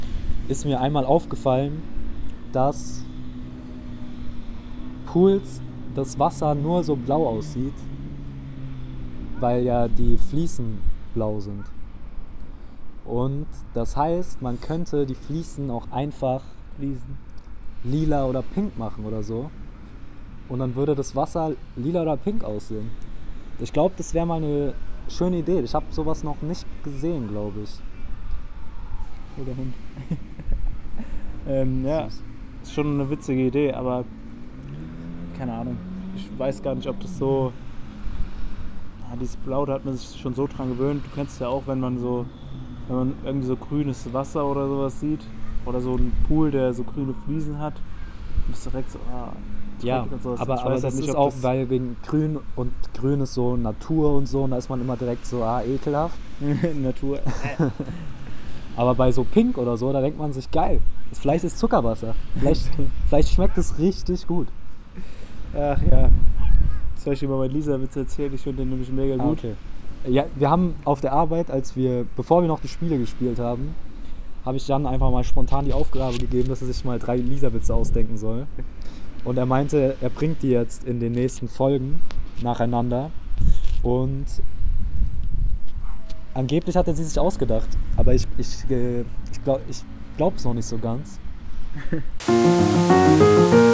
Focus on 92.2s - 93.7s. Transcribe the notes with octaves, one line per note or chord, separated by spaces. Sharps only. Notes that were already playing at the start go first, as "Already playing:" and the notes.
A#2 F4
F3
G#2
F3
F#2 F#4
D#3
G#2 G#4
F3
A#2 A#4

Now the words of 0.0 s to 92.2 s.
ist mir einmal aufgefallen, dass Pools das Wasser nur so blau aussieht, weil ja die Fliesen blau sind. Und das heißt, man könnte die Fliesen auch einfach Fliesen. lila oder pink machen oder so. Und dann würde das Wasser lila oder pink aussehen. Ich glaube, das wäre mal eine schöne Idee. Ich habe sowas noch nicht gesehen, glaube ich. Oder Hund. ähm, ja, ist schon eine witzige Idee, aber keine Ahnung. Ich weiß gar nicht, ob das so. Ah, dieses Blau, da hat man sich schon so dran gewöhnt. Du kennst ja auch, wenn man so, wenn man irgendwie so grünes Wasser oder sowas sieht, oder so einen Pool, der so grüne Fliesen hat, bist du direkt so, ah, Ja, Dreck und sowas. aber, Ich aber weiß das halt nicht, ist auch, das- weil wegen Grün und Grün ist so Natur und so, und da ist man immer direkt so, ah, ekelhaft. Natur. Aber bei so Pink oder so, da denkt man sich, geil, das vielleicht ist Zuckerwasser. Vielleicht, vielleicht schmeckt es richtig gut. Ach ja. Soll ich dir mal meinen Lisa-Witz erzählen. Ich finde den nämlich mega Ah, gut. okay. Ja, wir haben auf der Arbeit, als wir, bevor wir noch die Spiele gespielt haben, habe ich Jan einfach mal spontan die Aufgabe gegeben, dass er sich mal drei Lisa-Witze ausdenken soll. Und er meinte, er bringt die jetzt in den nächsten Folgen nacheinander. Und angeblich hat er sie sich ausgedacht. Aber ich, ich, äh, ich glaube ich es noch nicht so ganz.